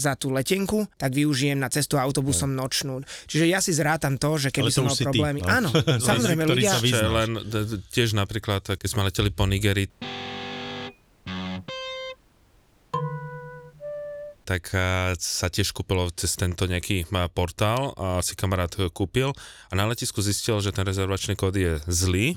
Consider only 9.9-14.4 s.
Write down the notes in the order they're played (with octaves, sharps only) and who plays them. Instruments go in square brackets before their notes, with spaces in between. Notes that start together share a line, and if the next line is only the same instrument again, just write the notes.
[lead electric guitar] B3 G4
F#2
C5
[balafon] D3 D#3 C6 [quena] B4
[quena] D5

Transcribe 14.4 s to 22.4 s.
tak sa tiež kúpilo cez tento nejaký portál a si kamarát kúpil a na letisku zistil, že ten rezervačný kód je zlý